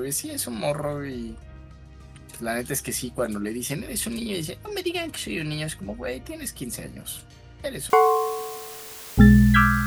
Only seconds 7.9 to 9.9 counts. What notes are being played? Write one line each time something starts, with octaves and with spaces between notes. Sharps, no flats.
A4 F#5 C6 C#6
B1 B2 G#3 A6
D6 E6 F6 G6 G#6 B6